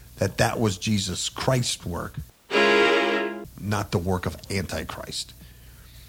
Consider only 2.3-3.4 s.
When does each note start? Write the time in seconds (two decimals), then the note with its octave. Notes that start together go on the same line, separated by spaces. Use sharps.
2.52 G#3 C#4 E4 F4 G#4 A#4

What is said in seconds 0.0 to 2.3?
that that was Jesus Christ's work,